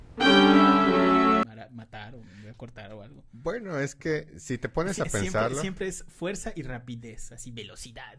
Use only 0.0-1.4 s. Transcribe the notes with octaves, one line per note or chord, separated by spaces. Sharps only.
D3 G3 C#4 G5
E5
F#3 A3 C#4